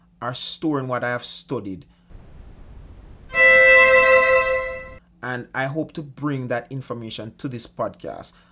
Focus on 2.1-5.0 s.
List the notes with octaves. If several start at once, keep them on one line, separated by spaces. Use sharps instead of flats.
C5 E5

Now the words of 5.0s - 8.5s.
And i hope to bring that information to this podcast.